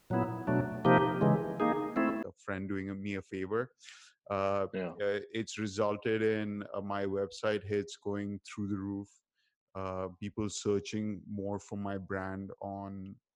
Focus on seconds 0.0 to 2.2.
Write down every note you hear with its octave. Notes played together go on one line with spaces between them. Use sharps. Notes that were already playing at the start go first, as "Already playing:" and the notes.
A#2 F#3 B3 E4
B2 F#3 A3 D4
C3 F3 A#3 D#4 G4
C#3 E3 G#3
A#3 D#4 G#4
A3 C4 E4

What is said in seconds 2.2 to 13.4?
a friend doing a, me a favor. Uh, yeah. uh, it's resulted in uh, my website hits going through the roof. Uh, people searching more for my brand on